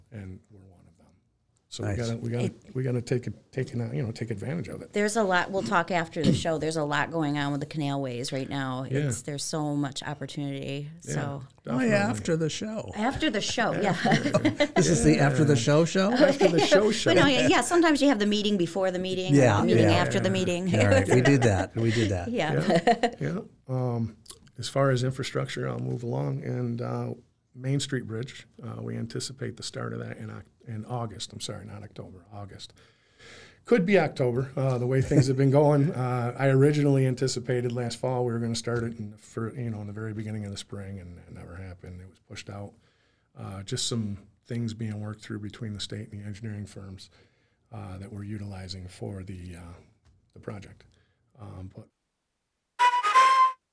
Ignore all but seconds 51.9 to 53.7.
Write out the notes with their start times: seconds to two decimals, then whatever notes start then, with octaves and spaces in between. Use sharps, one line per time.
52.79 B5
52.91 B5
53.02 D#6
53.14 C6